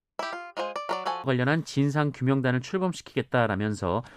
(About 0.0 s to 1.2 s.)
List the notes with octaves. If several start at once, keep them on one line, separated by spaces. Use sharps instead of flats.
E4 G4
F4
G#3 F4 C5 G#5
D5
F#3 A#4 D5
F3 F#4 A4 G#5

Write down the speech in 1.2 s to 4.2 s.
관련한 진상 규명단을 출범시키겠다라면서